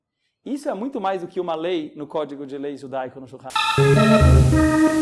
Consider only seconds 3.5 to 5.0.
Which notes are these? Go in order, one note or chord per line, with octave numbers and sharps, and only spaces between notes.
A5 D#6 E6
C#3 G#4
A3 D#5 E6
D#2 C3
D#4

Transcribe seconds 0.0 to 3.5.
Isso é muito mais do que uma lei no Código de Lei Judaico no Shulchan